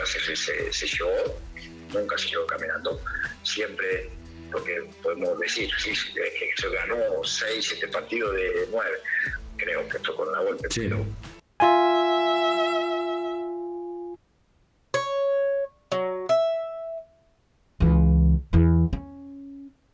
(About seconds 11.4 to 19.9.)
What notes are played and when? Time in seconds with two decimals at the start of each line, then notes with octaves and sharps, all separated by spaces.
11.60 F4 E5 G#5
14.94 C#5
15.92 F#3
16.29 E5
17.80 C#2 E3
18.53 E2 E3
18.93 C#4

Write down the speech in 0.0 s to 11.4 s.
se, se, se llegó, nunca se llegó caminando, siempre porque podemos decir sí, que se ganó 6, 7 partidos de 9, creo que esto con la golpe, pero